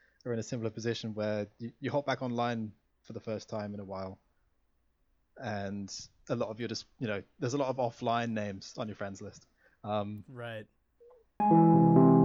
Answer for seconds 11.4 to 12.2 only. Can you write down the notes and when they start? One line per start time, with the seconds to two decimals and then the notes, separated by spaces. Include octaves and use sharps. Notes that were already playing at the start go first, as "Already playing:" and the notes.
Already playing: G#3 G#5
11.51 E3
11.74 C3
11.96 C3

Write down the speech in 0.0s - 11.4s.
are in a similar position where you, you hop back online for the first time in a while, and a lot of your just you know there's a lot of offline names on your friends list. Um, Right.